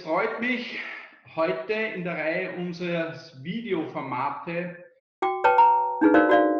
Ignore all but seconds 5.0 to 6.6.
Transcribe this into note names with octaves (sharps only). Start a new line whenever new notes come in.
F#4 G5 D6
B4 C#5 G5 A5 D6
A#5
D4 D#4 G#4 B4
D#4 F#4 A#4 C5 D5 F5
F#4 D5 F5